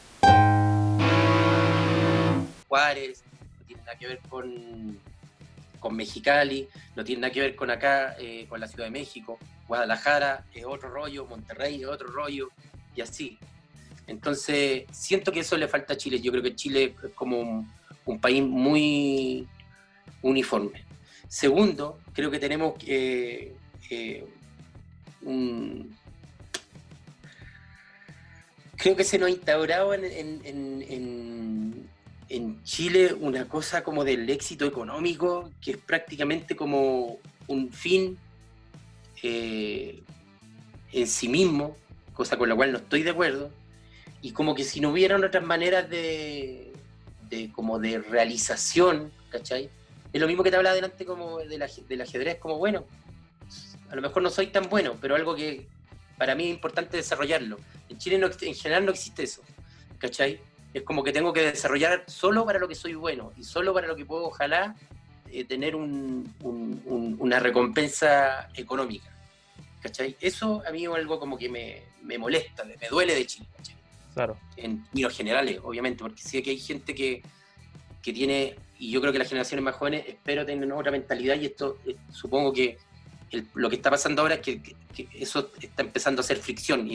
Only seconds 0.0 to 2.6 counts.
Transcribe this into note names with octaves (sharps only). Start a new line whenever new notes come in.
G#2 G5
E3 C#4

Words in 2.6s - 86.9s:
Juárez, no tiene nada que ver con con Mexicali, no tiene nada que ver con acá, eh, con la Ciudad de México. Guadalajara es otro rollo, Monterrey es otro rollo, y así. Entonces, siento que eso le falta a Chile. Yo creo que Chile es como un, país muy uniforme. Segundo, creo que tenemos eh, un, creo que se nos ha instaurado en, en Chile una cosa como del éxito económico, que es prácticamente como un fin eh, en sí mismo, cosa con la cual no estoy de acuerdo, y como que si no hubieran otras maneras de, como de realización, ¿cachai? Es lo mismo que te hablaba delante como del, ajedrez, como bueno, a lo mejor no soy tan bueno, pero algo que para mí es importante desarrollarlo. En Chile en general no existe eso, ¿cachai? es como que tengo que desarrollar solo para lo que soy bueno y solo para lo que puedo, ojalá, eh, tener una recompensa económica. ¿Cachai? Eso a mí es algo como que me, molesta, me duele de Chile, Claro. En términos generales, obviamente, porque sé que hay gente que, tiene, y yo creo que las generaciones más jóvenes espero tener otra mentalidad y esto eh, supongo que lo que está pasando ahora es que, que, eso está empezando a ser fricción y